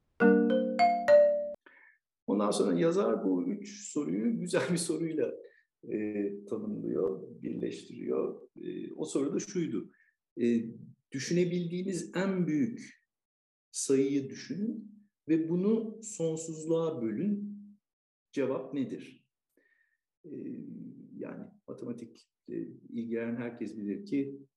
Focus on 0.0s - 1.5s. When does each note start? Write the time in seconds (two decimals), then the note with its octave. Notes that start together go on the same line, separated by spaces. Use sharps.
0.20 G3 A#3 D4 A#4
0.50 C5
0.79 F5
1.08 D5